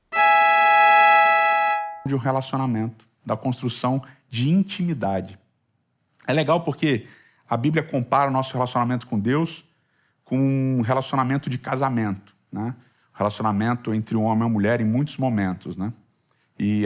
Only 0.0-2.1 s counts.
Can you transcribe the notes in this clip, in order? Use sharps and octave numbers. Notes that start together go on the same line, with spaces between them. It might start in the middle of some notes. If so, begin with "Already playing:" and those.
E5 G#5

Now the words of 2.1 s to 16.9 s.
de um relacionamento, da construção de intimidade. É legal porque a Bíblia compara o nosso relacionamento com Deus com um relacionamento de casamento, né? Relacionamento entre um homem e uma mulher em muitos momentos, né? E